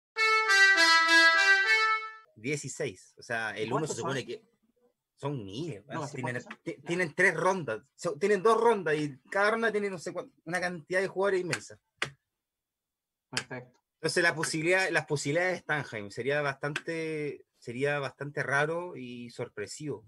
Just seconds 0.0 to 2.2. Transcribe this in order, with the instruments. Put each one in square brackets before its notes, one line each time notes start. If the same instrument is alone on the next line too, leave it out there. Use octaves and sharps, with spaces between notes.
[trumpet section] A4
G4
E4
E4
G4
A4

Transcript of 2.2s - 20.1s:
16. O sea, el uno se supone que son miles. tienen, tres rondas. tienen dos rondas y cada ronda tiene no sé una cantidad de jugadores inmensa. Perfecto. Entonces la posibilidad, las posibilidades están, Jaime. Sería bastante, sería bastante raro y sorpresivo.